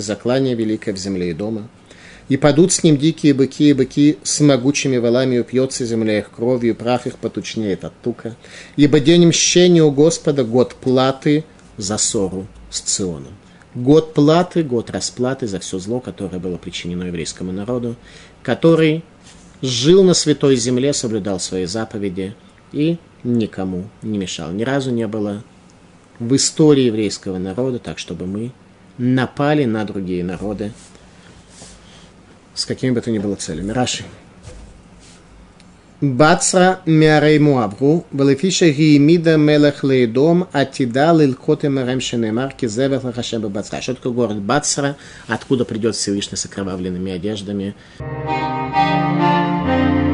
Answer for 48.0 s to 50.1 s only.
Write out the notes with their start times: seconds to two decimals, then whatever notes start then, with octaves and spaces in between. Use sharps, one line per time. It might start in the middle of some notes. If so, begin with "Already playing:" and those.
Already playing: D2 C3 D#3
48.27 D#4 G4
48.73 D2 D3 F3 D#4 G4
49.19 D4 F4
49.65 F2 D3 F3 C4 D#4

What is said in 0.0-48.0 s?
заклание великое в земле и дома. И падут с ним дикие быки и быки с могучими валами, упьется земля их кровью, прах их потучнеет от тука. Ибо день мщения у Господа, год платы за ссору с Ционом. Год платы, год расплаты за все зло, которое было причинено еврейскому народу, который жил на святой земле, соблюдал свои заповеди и никому не мешал. Ни разу не было в истории еврейского народа так, чтобы мы напали на другие народы с какими бы то ни было целями. Раши. Бацра мярей муавру, велефиша гиемида мелех лейдом, атида лилкоте мерем шенемар, кизевех лахашем бацра. Что такое город Бацра, откуда придет Всевышний с окровавленными одеждами,